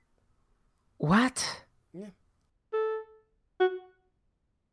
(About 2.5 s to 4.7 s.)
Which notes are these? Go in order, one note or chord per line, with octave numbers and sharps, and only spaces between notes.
A4
F#4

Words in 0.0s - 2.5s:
What? Yeah.